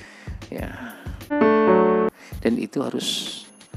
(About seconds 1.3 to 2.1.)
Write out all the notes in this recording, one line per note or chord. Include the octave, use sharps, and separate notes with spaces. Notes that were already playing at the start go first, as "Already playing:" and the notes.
Already playing: D4
A3
F#3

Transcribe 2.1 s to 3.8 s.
Dan itu harus